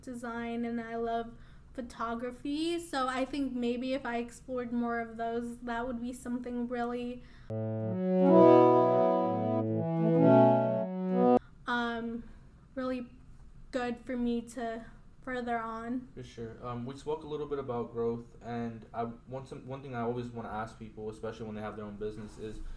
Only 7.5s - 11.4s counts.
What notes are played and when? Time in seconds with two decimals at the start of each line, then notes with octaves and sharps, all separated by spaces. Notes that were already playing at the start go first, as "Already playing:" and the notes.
Already playing: A2
7.82 F#3
8.21 C#4
8.28 B2 B3 E4
8.75 F#3
9.22 A2
9.69 E3
9.99 A3
10.08 B3
10.16 B2 A3 C#4
10.63 F#3
11.11 B2 B3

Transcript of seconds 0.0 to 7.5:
design and I love photography. So I think maybe if I explored more of those, that would be something really,